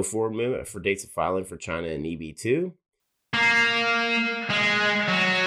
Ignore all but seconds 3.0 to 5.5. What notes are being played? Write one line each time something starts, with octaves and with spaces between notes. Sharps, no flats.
A#3
G#3
F#3